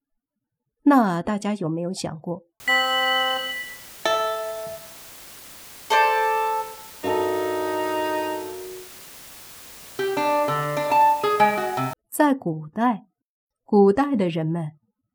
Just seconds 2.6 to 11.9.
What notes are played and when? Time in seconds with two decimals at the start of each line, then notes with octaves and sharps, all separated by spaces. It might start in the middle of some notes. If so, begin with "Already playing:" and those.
2.68 C4 B6 F#7
4.05 A4 E5
5.90 A4 C5 D5
7.04 G2 D#4 F#4 A4 A#4
9.99 G4
10.17 D4
10.48 D3
10.77 D4
10.91 A5
11.23 G#4
11.40 G#3
11.57 F#4
11.77 C3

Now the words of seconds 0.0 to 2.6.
那大家有没有想过，